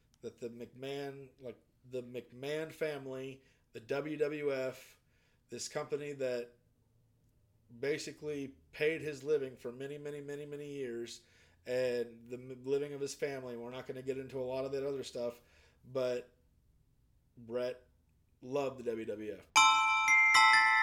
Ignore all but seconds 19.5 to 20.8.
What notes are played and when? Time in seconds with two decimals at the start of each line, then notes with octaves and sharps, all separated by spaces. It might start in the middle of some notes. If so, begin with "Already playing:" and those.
19.56 A5 C6 E6 D7
20.08 C7
20.34 A5 C6 E6 B6
20.53 A6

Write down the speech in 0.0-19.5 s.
that the McMahon like the McMahon family, the WWF, this company that basically paid his living for many, many, many, many years and the living of his family. We're not going to get into a lot of that other stuff, but Bret loved the WWF.